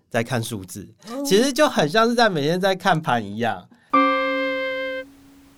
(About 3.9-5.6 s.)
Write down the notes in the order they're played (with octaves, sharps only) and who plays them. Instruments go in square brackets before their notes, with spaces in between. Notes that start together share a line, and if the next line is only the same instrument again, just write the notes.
[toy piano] C#4 [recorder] C5 [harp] D6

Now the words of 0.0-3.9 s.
在看数字，其实就很像是在每天在看盘一样，